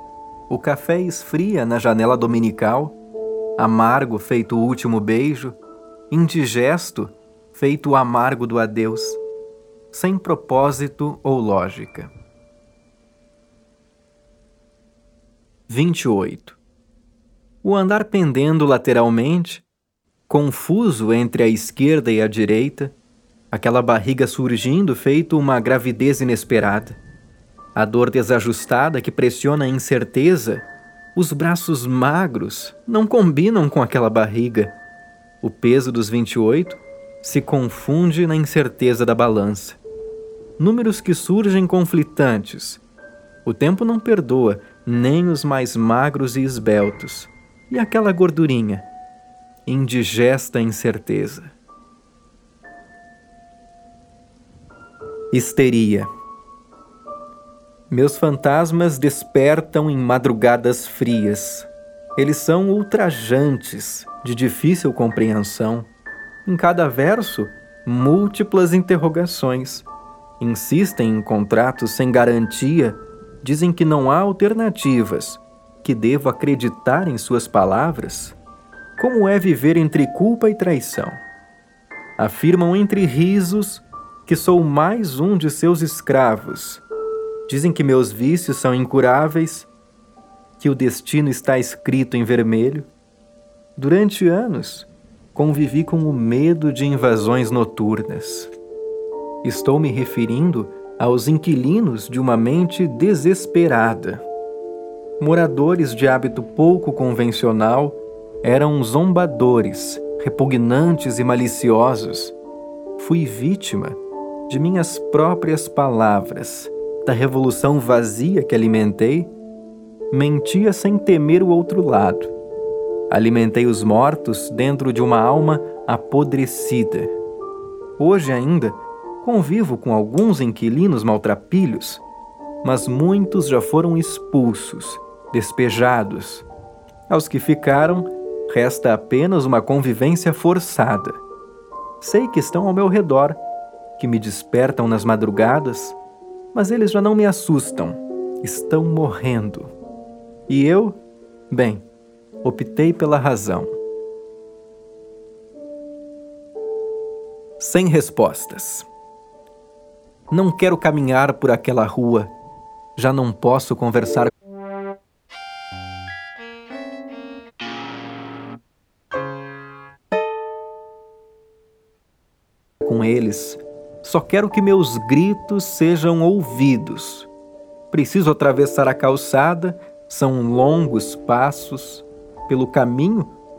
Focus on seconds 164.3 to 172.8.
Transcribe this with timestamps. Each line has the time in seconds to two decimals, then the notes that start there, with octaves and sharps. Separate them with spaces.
164.43 G3
165.29 F5 G5
165.72 F#2
166.08 G#6 B6
166.38 A#3
166.70 C4 C#4 C#5 E5
167.08 A#3
167.61 A#2 C#3
169.11 C#3 C5 C#6 G6
170.12 A4 D#5